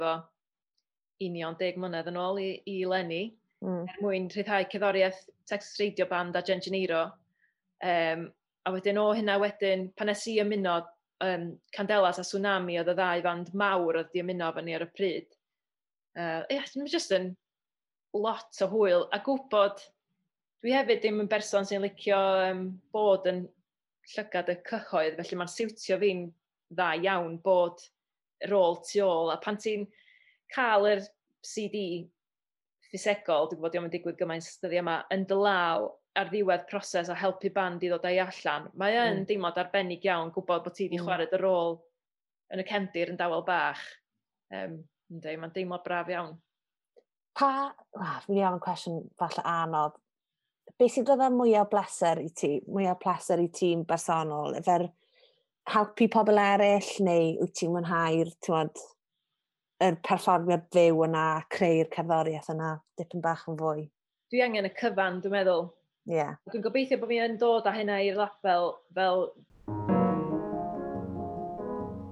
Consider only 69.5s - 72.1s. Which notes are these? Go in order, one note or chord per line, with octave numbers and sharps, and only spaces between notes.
G#2
F#3 A#3 F4 B4
D#3
G#3 D#4
F3
G#3 C#4 F4
F#2
F3 G#3
F3
G#3 B3
F#2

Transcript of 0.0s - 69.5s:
fo union deg mlynedd yn ôl i, i Lenny, mm. er mwyn rhyddhau cyddoriaeth Texas Radio Band a Gen Janeiro. Um, a wedyn o hynna wedyn, pan nes i ymuno um, Candelas a Tsunami oedd y ddau band mawr oedd di ymuno fan ni ar y pryd. Uh, yeah, mae'n just yn lot o hwyl. A gwybod, dwi hefyd ddim yn berson sy'n licio um, bod yn llygad y cyhoedd, felly mae'n siwtio fi'n dda iawn bod rôl tu ôl. A pan ti'n cael yr CD ffisegol, dwi'n gwybod diolch yn digwydd gymaint dyddi yma, yn dylaw ar ddiwedd proses o helpu band i ddod â'i allan, mae yn mm. deimlad arbennig iawn gwybod bod ti wedi mm. chwarae dy rôl yn y cefndir yn dawel bach. Um, Ynddi, mae'n deimlad braf iawn. Pa, ah, fi'n iawn yn cwestiwn falle anodd, be sy'n dod â mwyaf bleser i ti, mwyaf pleser i ti'n bersonol, Efer helpu pobl eraill, neu wyt ti'n mwynhau'r, ti'n yr perfformiad fyw yna, creu'r cerddoriaeth yna, dipyn bach yn fwy. Dwi angen y cyfan, dwi'n meddwl. Ie. Yeah. Dwi'n gobeithio bod fi yn dod â hynna i'r label fel